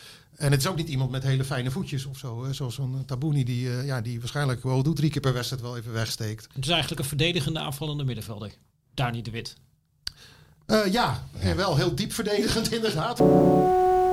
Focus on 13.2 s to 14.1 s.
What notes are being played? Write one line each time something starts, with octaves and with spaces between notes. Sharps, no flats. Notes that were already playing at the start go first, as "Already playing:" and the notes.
Already playing: F2 D3 F#3
F#4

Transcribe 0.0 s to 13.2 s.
En het is ook niet iemand met hele fijne voetjes of zo. Hè? Zoals een Tabouni die, ja, die waarschijnlijk wel doet drie keer per wedstrijd wel even wegsteekt. Het is eigenlijk een verdedigende aanvallende middenvelder. Dani de Wit. Eh, ja, en wel heel diep verdedigend inderdaad.